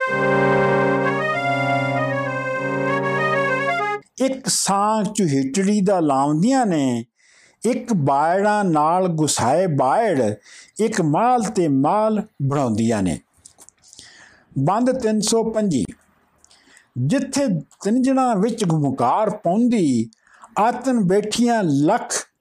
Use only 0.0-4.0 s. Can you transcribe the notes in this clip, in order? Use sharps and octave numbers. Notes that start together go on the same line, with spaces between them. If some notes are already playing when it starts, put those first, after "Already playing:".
Already playing: C5
C#3 G3 A#3 C#4
C#5
D#5
C3 G3 C#4 F5
D#5
C#5
C5
C#3 G3 A#3 C#4
C#5
C#5
D#5
C#5
C5
C#5
F5
G#4